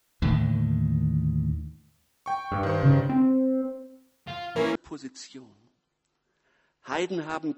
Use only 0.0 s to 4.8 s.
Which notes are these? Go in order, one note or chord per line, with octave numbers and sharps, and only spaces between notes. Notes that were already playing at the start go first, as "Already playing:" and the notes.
D#2 A2 D3 D#3
G5 C#6
G2
D#3 C5
C#3
C4
F4
E3 A#3 C#4 E4 A#4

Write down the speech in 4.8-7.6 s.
Position. Heiden haben